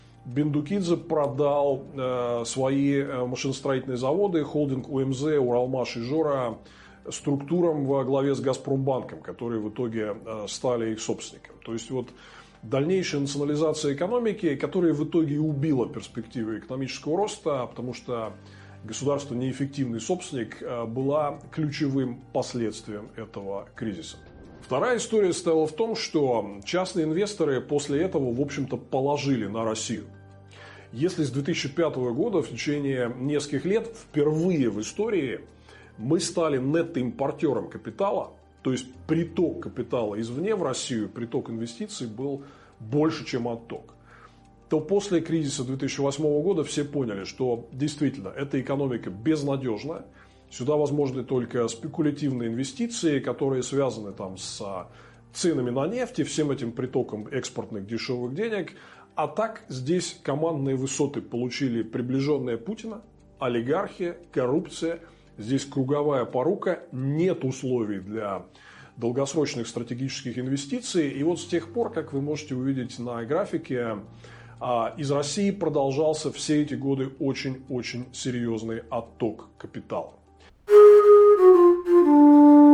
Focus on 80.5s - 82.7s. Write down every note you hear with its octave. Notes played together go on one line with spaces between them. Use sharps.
G#4
G#4
F#4
F4
F4
D4